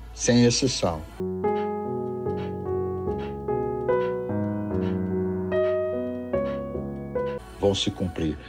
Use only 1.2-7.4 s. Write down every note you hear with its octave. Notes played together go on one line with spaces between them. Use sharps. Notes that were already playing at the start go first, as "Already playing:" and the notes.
Already playing: F#2 F#3
G#3 G#4
B2
F#1 G#4
F#2 F#4
C#2 G#4
B2 G#4
F#3 B4
G#2
F#2
F#3
F#3 D#5
B3
C#2 C#5
C#2
B4